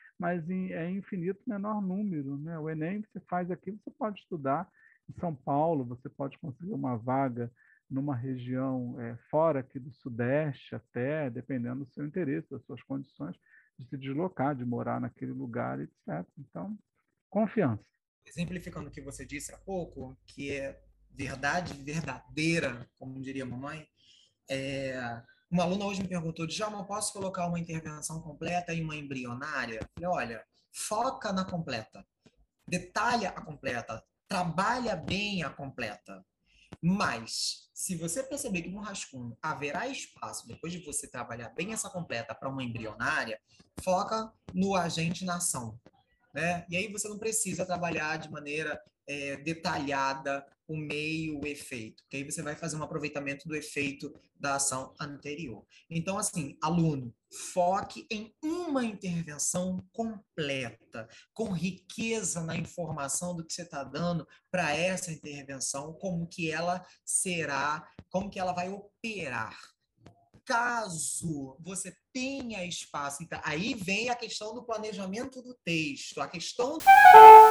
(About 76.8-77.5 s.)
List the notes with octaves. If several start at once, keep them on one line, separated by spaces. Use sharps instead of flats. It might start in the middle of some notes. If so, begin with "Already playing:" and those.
G5
G#5
F#5
A4